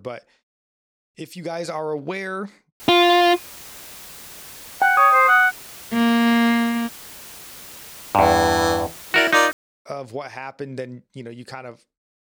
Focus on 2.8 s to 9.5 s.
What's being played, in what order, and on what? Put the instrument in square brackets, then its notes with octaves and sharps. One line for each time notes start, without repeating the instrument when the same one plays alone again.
[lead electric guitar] F4
[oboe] F#5 [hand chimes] G5
[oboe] C#5 [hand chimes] D#6
[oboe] C5
F#5
[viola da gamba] A#3
[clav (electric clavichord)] E2 G2 [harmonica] E3
[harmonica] E4 [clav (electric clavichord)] F#4 A#4 D5
[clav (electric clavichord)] D#4 [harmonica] F4 A#4 D5